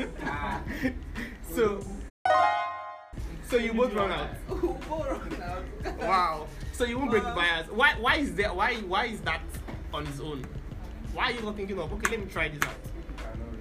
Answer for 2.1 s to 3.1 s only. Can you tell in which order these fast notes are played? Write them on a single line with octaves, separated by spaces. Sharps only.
F#5 D#5 C6 F5 G#5